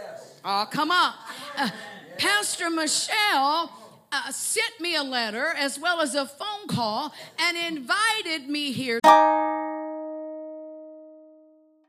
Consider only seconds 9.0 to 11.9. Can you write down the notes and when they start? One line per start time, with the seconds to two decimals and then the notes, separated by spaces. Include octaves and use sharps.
9.04 D#4 G#5 D6